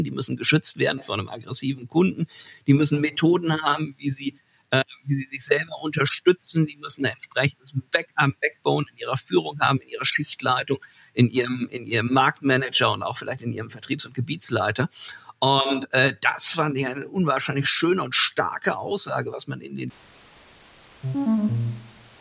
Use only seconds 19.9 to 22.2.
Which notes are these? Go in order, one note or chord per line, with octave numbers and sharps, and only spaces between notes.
C3
C#4
A3
G#3
A#2